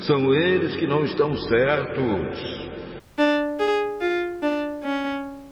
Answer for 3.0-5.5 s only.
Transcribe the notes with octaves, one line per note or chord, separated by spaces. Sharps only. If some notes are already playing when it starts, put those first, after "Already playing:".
D4
G#4
F4
D4
C#4